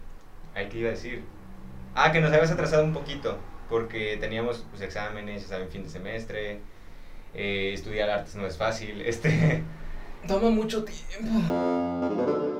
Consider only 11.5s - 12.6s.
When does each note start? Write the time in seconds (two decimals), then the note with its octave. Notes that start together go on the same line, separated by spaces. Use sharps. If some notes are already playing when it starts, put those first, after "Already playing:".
Already playing: F2
12.01 F2
12.09 G#2
12.18 B2
12.27 D3